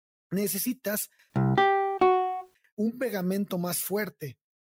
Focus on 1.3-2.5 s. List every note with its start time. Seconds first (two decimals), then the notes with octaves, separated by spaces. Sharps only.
1.36 C2
1.58 G4
2.01 F#4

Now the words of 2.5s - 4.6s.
un pegamento más fuerte,